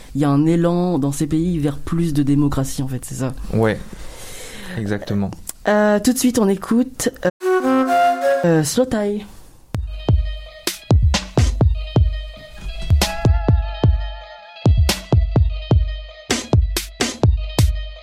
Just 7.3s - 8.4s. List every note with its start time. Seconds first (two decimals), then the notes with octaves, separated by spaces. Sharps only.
7.43 F#4
7.62 C4
7.87 F5
8.22 C#5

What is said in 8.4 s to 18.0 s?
Slow